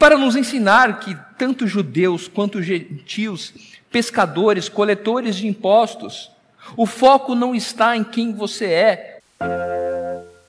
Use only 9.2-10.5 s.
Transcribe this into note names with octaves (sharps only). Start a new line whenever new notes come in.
F2 C5 F5 F6